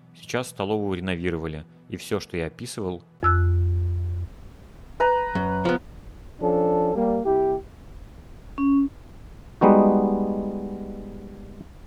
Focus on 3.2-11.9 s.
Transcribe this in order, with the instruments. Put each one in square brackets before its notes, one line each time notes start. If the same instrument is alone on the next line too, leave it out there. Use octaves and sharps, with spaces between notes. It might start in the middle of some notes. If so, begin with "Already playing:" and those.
[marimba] F2 E6 F#6
[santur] B4 A#5
[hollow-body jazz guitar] F#2
F3 B3
[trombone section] F3 C#4 D4 A4
G3 A#3
C2 E4 G4
[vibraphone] C#4
[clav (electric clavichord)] G3 G#3 B3 D#4 F#4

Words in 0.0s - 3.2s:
Сейчас столовую реновировали, и все, что я описывал,